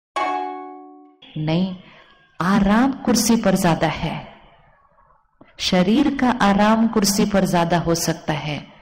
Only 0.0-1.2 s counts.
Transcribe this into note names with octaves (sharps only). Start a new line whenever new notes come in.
D4 F#4 G#5 C#6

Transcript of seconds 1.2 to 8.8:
नहीं। आराम कुर्सी पर ज़्यादा है। शरीर का आराम कुर्सी पर ज़्यादा हो सकता है।